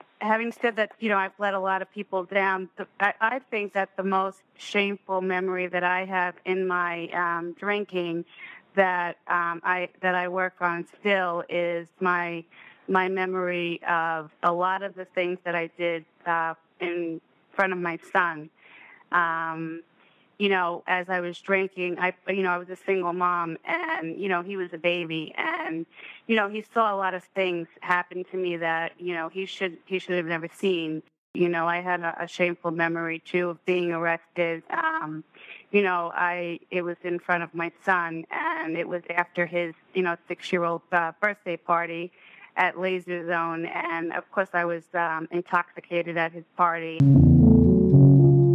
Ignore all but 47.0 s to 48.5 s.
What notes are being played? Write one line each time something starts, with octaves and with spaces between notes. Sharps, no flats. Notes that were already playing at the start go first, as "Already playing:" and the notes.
Already playing: C#3
E2
A3
F#3
C#3
F4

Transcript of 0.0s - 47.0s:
having said that, you know, I've let a lot of people down. I, I think that the most shameful memory that I have in my um, drinking that um, I that I work on still is my my memory of a lot of the things that I did uh, in front of my son. Um, you know, as I was drinking, I, you know, I was a single mom and, you know, he was a baby and, you know, he saw a lot of things happen to me that, you know, he should, he should have never seen. You know, I had a, a shameful memory too of being arrested. Um, you know, I it was in front of my son, and it was after his you know six year old uh, birthday party at Laser Zone, and of course I was um, intoxicated at his party,